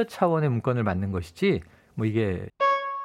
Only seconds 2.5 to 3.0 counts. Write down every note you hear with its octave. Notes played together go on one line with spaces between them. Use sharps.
C#5